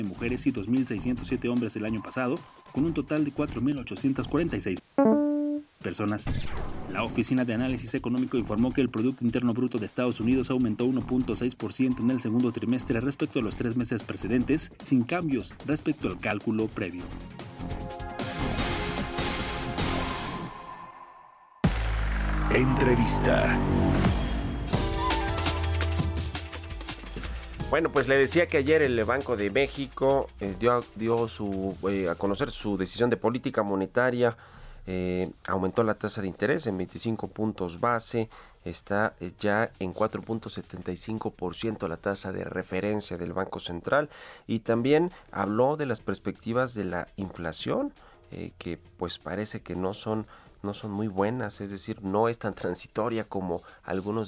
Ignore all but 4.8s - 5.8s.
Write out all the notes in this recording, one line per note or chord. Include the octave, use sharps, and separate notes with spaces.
C#4
A3
D4